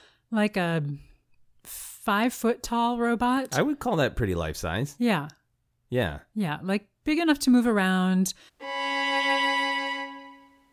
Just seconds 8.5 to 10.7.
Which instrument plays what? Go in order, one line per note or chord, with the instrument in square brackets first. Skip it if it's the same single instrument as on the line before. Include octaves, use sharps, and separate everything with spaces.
[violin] C#4 B5